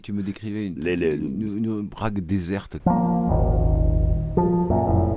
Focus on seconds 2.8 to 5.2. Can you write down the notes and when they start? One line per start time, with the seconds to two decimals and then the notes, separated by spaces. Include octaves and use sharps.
2.86 F3 A#3
3.27 D#1 G#1 D#3
4.37 F3
4.70 F#2 A#2
4.87 F1 A2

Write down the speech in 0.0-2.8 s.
tu me décrivais une, les, les, une, une, Prague déserte